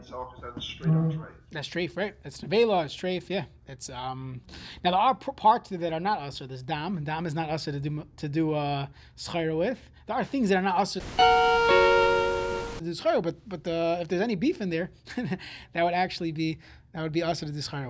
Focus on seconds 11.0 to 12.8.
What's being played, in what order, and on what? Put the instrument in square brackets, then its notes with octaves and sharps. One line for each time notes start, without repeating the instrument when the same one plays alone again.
[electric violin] A#4 [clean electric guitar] F#5
[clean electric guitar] F#4 C#5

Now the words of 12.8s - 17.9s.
to do schayra, but but uh, if there's any beef in there, that would actually be that would be usher to do schayra